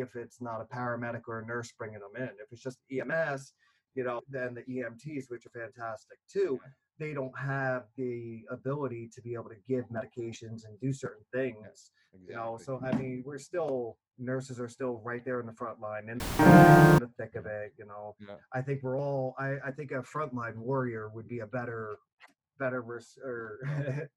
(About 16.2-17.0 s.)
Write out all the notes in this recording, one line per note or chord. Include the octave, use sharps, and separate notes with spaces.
D3 D#3 F3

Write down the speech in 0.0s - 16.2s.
if it's not a paramedic or a nurse bringing them in. If it's just EMS, you know, then the EMTs, which are fantastic too, they don't have the ability to be able to give medications and do certain things you know? so i mean we're still nurses are still right there in the front line in